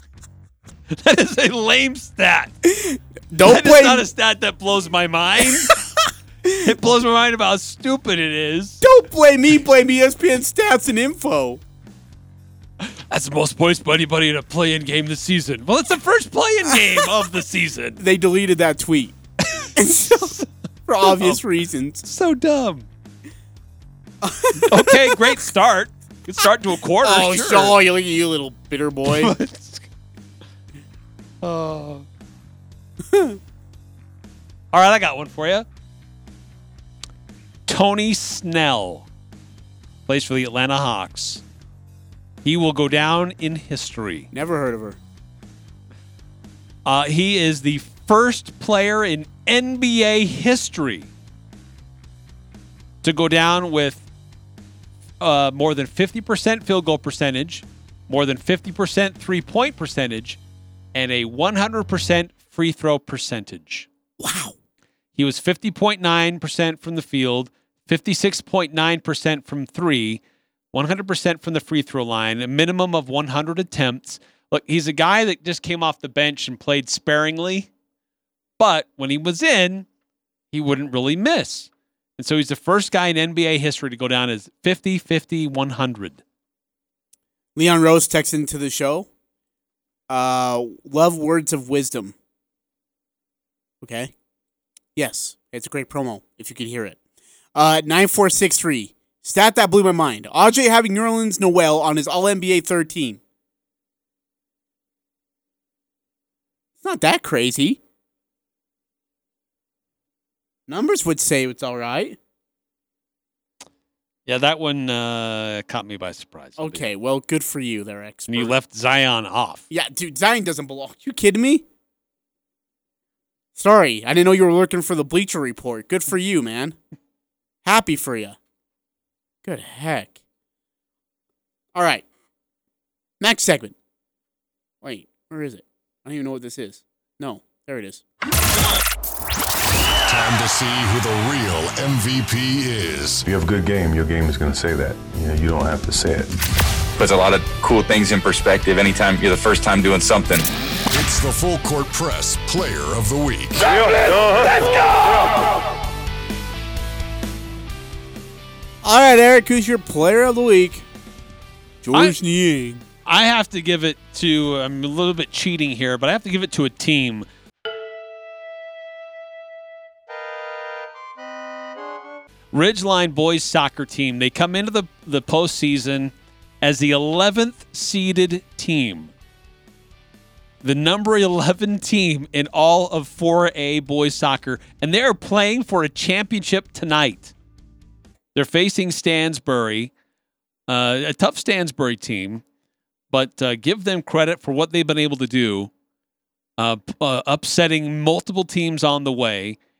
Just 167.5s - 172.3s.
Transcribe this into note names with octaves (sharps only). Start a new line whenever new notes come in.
A4 E5
A#4 B4 D#5 F5 G5 A5
C6 D6
C4 D#5 B5 F#6
D4 G#4 C#5 F#5 C6
D4 C#6